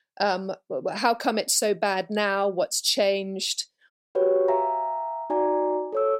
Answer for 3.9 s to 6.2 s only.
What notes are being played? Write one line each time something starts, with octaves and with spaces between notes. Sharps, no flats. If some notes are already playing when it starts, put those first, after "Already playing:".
F#4 G4 B4 C#5
E5 F5 G#5 A#5
D#4 F#4 D5 G#5 A#5
A4 C#5 E6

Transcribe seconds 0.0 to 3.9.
Um, how come it's so bad now? What's changed?